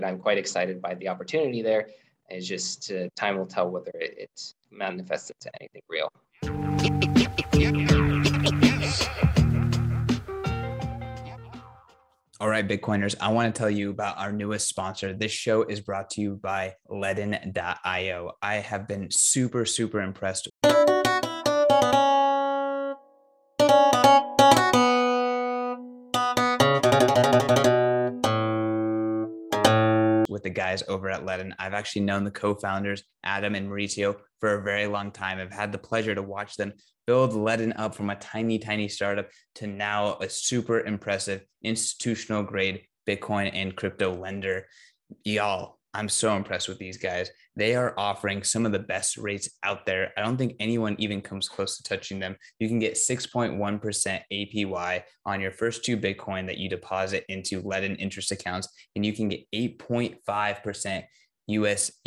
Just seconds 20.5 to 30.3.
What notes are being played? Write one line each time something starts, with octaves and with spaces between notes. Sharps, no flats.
D4
E4
F#4
F#4
E4
D4
C#4
B3
C#4
D4
C#4
B3
C#4
C#4
E4
F#4
B3
B3
B3
C#3
B2
C#3
B2
C#3
B2
C#3
B2
C#3
B2
C#3
B2
A2
G#2
A2